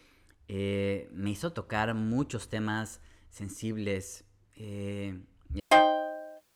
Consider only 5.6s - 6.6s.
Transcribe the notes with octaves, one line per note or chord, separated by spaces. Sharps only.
D#4 C5 G5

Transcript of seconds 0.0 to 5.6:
Eh, me hizo tocar muchos temas sensibles. Eh, e,